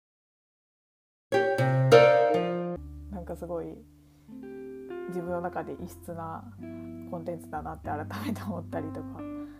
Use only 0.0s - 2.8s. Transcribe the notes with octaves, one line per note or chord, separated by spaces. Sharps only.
G4 C#5
C3
D#4 A4 A#4 C5 D5 F5
F3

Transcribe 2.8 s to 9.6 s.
なんかすごい自分の中で異質なコンテンツだなって改めて思ったりとか